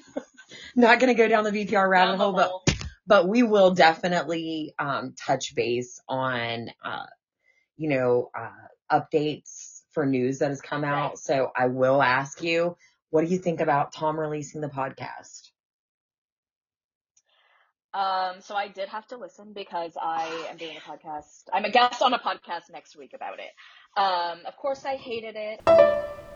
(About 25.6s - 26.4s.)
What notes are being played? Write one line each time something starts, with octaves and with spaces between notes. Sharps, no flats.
E5
D5